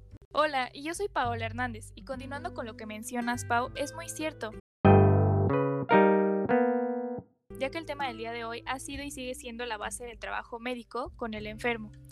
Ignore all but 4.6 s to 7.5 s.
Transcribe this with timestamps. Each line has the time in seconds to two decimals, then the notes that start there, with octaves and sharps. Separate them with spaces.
4.85 G1 G2 A3 D#5 E5 G5
5.50 C#3 B4
5.89 G3 D#4 A#4 F5
6.49 A#3 B3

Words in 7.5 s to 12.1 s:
ya que el tema del día de hoy ha sido y sigue siendo la base del trabajo médico con el enfermo,